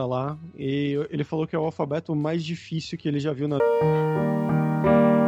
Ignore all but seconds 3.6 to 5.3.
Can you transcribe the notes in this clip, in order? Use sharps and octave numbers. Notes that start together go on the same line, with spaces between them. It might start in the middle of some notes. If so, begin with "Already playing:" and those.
Already playing: A#4 D5
D#3
G3 A#3
D#3
G3 A#3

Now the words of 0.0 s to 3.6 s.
lá, e ele falou que é o alfabeto mais difícil que ele já viu na